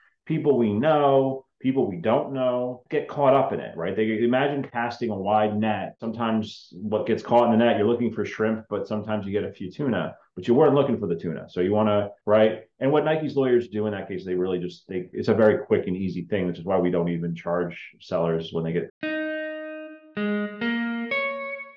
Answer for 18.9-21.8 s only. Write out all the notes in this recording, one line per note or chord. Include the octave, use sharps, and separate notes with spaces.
D#4
G#3
A#3
C#5